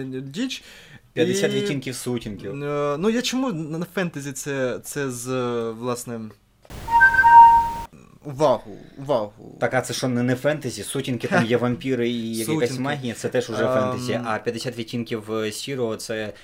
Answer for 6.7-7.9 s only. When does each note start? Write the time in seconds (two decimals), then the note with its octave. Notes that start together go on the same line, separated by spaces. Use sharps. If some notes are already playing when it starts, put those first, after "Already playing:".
6.88 A#5
7.00 G6
7.12 G6
7.24 A#5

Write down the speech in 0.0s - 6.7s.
діч. 50 І, відтінків сутінків. е, Ну я чому на фентезі це, це з власним. власне